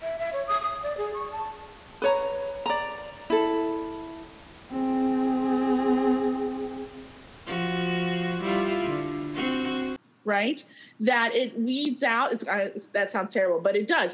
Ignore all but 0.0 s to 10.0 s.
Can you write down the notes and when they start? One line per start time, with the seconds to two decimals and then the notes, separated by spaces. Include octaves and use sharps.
0.01 E5
0.19 E5
0.33 C#5
0.47 D#6
0.62 D#6
0.83 D5
0.97 G#4
1.14 C#6
1.32 A5
2.02 B4 C#5 A#5
2.66 D5 A#5
3.30 E4 A4
4.71 C4 G#4
7.46 F3 F#4
8.41 G3 E4 F4
8.85 D3
9.35 C4 F#4